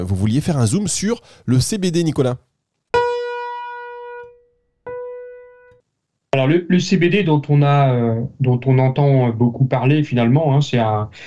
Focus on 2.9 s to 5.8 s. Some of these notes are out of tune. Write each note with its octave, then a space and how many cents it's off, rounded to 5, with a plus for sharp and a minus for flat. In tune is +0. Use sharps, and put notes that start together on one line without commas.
B4 -40
B4 -5